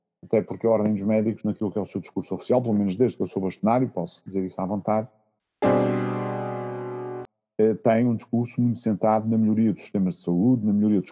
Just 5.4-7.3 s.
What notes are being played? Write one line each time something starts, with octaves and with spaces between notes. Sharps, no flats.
B2 G3 C4 D4 G#4